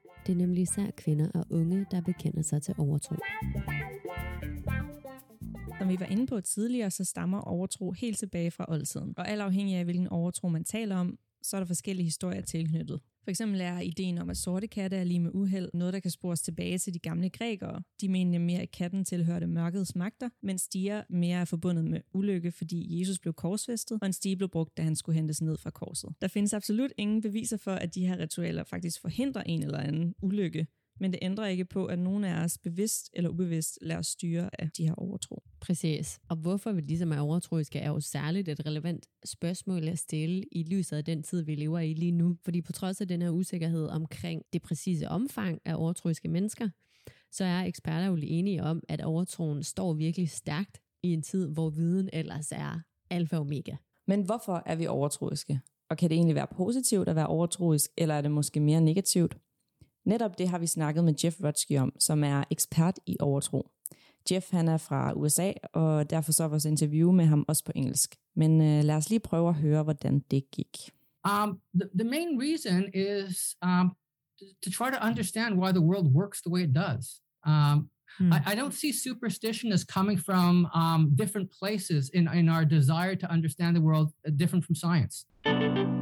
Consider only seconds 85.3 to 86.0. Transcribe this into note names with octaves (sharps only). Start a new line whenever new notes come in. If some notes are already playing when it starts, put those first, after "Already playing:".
C3 F#3 B3 D4 A4
A4
G4